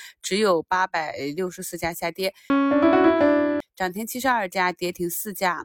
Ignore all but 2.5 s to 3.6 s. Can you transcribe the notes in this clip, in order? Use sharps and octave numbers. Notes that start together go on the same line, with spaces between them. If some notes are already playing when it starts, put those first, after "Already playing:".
Already playing: C#4
D4
E4
F#4
E4
D4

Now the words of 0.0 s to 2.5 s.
只有八百六十四家下跌，